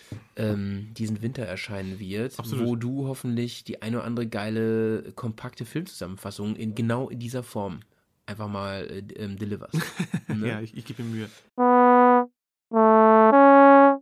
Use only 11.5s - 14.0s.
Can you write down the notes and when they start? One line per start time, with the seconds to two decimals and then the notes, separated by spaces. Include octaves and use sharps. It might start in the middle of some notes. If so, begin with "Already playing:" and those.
11.59 B3
12.74 A3
13.32 C#4